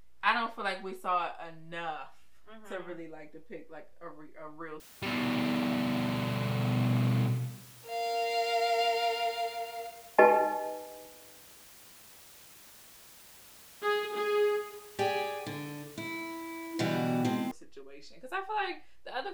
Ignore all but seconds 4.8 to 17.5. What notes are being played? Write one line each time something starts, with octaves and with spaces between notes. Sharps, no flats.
B2 G3
A#4 F5
D#4 G4 B4 D#5 G#5 A5
G#4
G#4
G4 G#4 D5 G5 G#5
D3
E4
B2 D3 E3 G3 F#4 G4
G#3 C4 A5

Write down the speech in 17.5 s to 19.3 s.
situation. Because I feel like the other